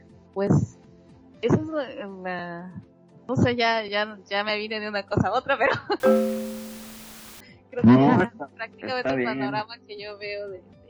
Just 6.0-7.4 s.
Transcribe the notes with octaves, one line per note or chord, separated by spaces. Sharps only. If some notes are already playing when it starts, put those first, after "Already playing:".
A3 G4 C5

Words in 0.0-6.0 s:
pues, eso es la, no sé, ya, ya, ya me vine de una cosa a otra, pero